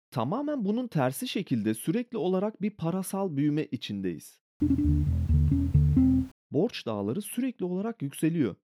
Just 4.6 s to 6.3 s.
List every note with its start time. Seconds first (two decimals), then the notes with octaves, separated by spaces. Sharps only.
4.61 E1 D4
4.70 C#4
4.78 D4
4.84 D#2 D3
5.06 E1
5.29 D#2 D3
5.51 E1 C#4
5.74 D#2 D3
5.96 E1 C4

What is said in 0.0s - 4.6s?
tamamen bunun tersi şekilde sürekli olarak bir parasal büyüme içindeyiz.